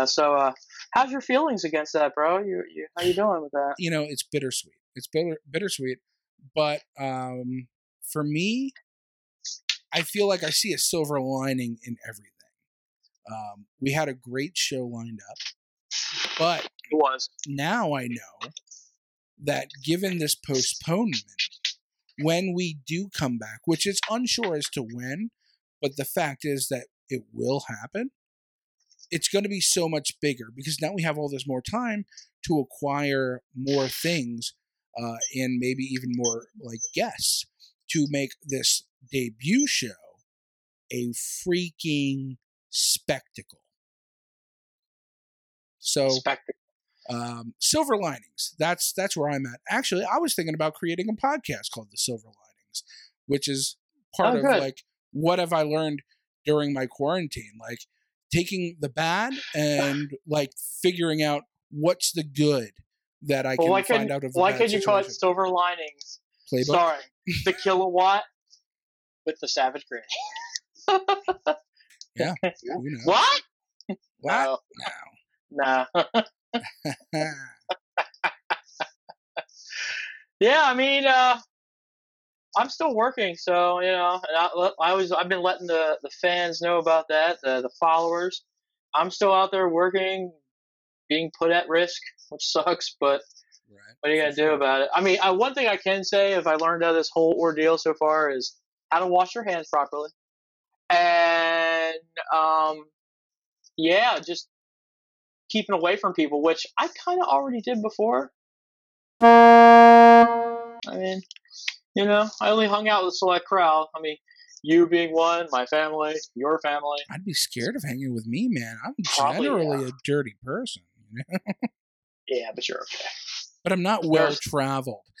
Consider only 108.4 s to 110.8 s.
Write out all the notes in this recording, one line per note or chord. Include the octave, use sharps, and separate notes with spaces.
A#3